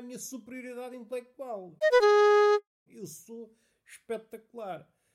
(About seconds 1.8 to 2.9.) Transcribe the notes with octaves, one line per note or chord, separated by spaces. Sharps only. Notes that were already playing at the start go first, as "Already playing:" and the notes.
D#5
B4
G#4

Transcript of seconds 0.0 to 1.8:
minha superioridade intelectual.